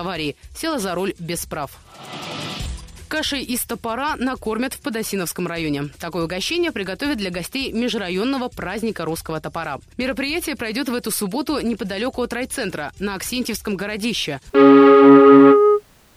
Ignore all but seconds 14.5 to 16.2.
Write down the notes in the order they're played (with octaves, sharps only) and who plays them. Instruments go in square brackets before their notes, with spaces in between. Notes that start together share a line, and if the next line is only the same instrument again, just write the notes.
[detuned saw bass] C#4 [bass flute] G#4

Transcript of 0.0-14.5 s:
аварии села за руль без прав. Кашей из топора накормят в Подосиновском районе. Такое угощение приготовят для гостей межрайонного праздника русского топора. Мероприятие пройдет в эту субботу неподалеку от райцентра, на Аксентьевском городище.